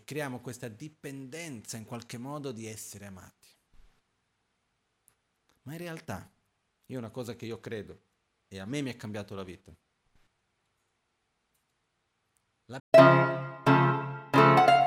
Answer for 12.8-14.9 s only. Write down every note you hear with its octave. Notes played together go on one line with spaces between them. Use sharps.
E5
C#3 F3
C#3 F3 A3
C#3 F3 A3
F#5
F5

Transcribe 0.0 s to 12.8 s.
creiamo questa dipendenza in qualche modo di essere amati. Ma in realtà, io una cosa che io credo, e a me mi è cambiato la vita, la